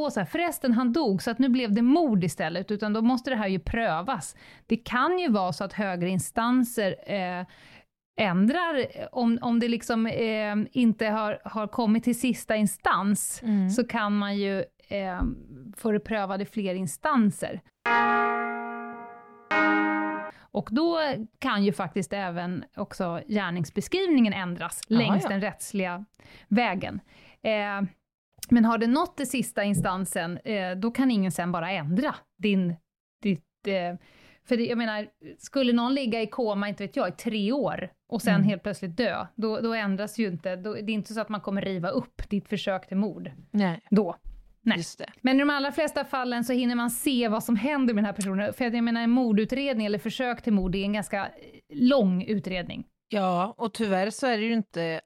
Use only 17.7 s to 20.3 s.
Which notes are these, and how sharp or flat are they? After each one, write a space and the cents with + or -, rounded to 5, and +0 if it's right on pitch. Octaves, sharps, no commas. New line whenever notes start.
A#3 +20 G#4 +0
G#3 -20 D#4 +0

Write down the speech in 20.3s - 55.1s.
Och då kan ju faktiskt även också gärningsbeskrivningen ändras Jaha, längs ja. den rättsliga vägen. Eh, men har det nått till sista instansen, eh, då kan ingen sen bara ändra din, ditt... Eh, för jag menar, skulle någon ligga i koma, inte vet jag, i tre år och sen Mm. helt plötsligt dö, då, då ändras ju inte, då, det är inte så att man kommer riva upp ditt försök till mord Nej, då. Nej. just det. Men i de allra flesta fallen så hinner man se vad som händer med den här personen. För jag menar, en mordutredning eller försök till mord, det är en ganska eh, lång utredning. Ja, och tyvärr så är det ju inte